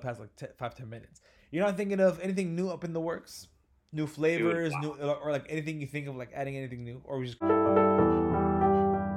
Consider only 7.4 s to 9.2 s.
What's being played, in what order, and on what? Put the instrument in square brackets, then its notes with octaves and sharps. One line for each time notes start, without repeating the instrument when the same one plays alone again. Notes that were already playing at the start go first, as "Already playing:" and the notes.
Already playing: [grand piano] G2 G3 E4
A4
G2 G3 D5
A4
E2 E3 G3 A4
E2 E3 G3
G2 G3 G4
G3 G4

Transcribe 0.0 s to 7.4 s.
past like five ten minutes. You're not thinking of anything new up in the works, new flavors, Dude, wow. new or like anything you think of like adding anything new, or are we just